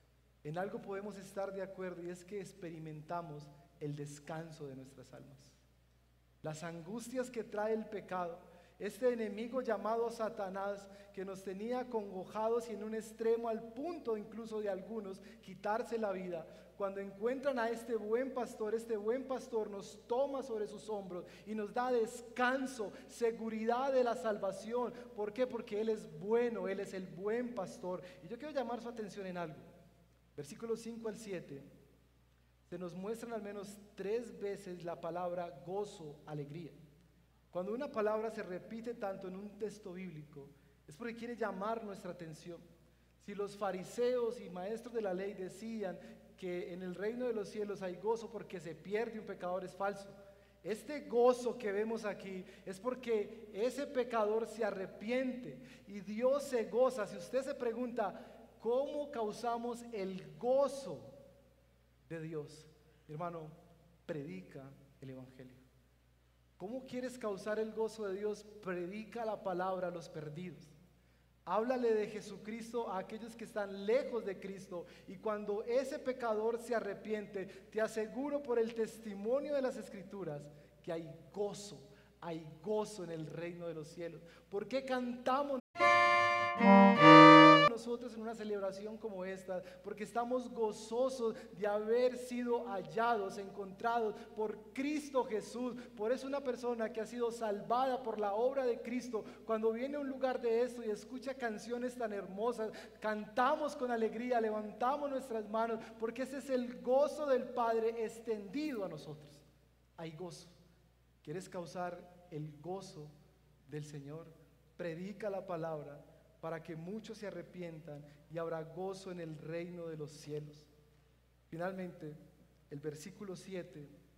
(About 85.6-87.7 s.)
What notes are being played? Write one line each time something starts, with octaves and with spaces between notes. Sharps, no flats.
F4 D5
G3 A#3
D#3 D#4 B4 D5